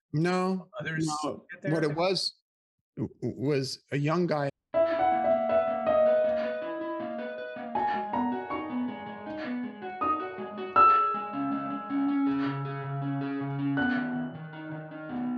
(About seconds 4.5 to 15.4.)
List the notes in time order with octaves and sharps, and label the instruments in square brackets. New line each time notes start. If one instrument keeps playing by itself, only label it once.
[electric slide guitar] E4 [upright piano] E5
[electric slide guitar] E4
[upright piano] F#5
[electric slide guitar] A#3
[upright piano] E5
[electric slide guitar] A#3
[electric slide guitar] B4 [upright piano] E5
[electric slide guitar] A#3
[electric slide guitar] A#3 [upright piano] D#5
[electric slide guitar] B4
A#3
B4
E4
E4
A#3
B4
B4
A#3
[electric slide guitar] F#4 [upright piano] G#5
[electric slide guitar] G#3
[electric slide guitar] B3 [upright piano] A#5
[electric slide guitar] F#4
[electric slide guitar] D#4 [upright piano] C#6
[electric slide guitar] B3
G#3
G#3
D#4
B3
G#3
F#4
[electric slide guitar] D#4 [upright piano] D#6
[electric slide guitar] F#4
G#3
F#4
[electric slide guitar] G#4 [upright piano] E6
[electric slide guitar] G#4
G#3
C#4
G#3
G#3
C#4
C#4
G#4
C#3
G#4
C#3
C#4
G#4
C#3
C#4
[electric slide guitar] B3 [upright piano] F#6
[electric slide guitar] D#3
D#3
D#3
D#4
D#3
D#4
B3